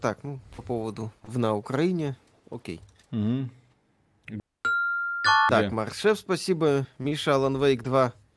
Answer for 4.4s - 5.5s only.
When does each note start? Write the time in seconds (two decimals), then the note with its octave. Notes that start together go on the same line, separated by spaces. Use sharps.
4.65 F6
5.25 A5 C#6 D6 F#6 A6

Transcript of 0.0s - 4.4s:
Так, ну, по поводу в на Украине. Окей. Где?